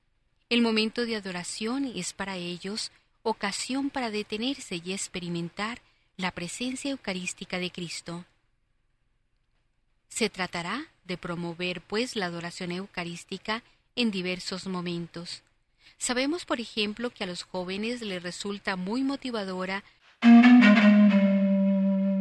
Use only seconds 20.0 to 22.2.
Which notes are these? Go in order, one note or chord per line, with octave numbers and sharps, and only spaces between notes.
A#3
B3
G#3
A#3
G#3
G3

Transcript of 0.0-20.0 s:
El momento de adoración es para ellos ocasión para detenerse y experimentar la presencia eucarística de Cristo. Se tratará de promover, pues, la adoración eucarística en diversos momentos. Sabemos, por ejemplo, que a los jóvenes les resulta muy motivadora